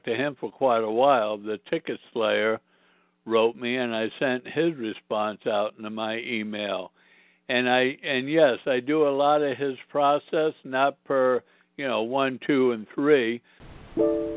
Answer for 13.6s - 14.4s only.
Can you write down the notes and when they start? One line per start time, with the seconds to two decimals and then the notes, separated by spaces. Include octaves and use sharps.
13.97 E4 A4 D5